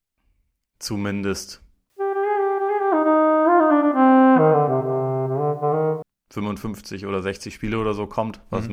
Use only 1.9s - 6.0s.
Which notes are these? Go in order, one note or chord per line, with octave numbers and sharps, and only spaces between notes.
G4
G4
G#4
G4
G4
G#4
G4
D#4
D#4
F4
D#4
D4
D4
C4
D#3
D3
C3
C3
C3
D3
D3
D#3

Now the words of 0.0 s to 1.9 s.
zumindest